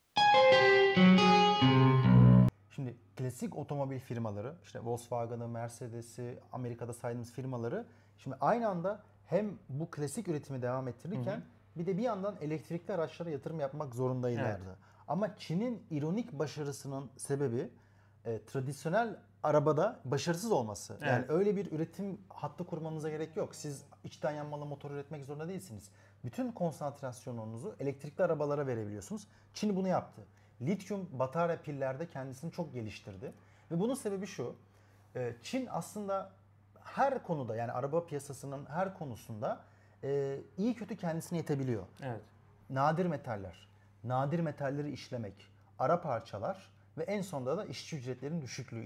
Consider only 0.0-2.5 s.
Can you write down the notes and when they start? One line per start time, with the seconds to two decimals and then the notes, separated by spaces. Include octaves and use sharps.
0.17 G#5
0.34 C5
0.52 G4
0.97 F#3
1.18 G#4
1.62 C3
2.04 B1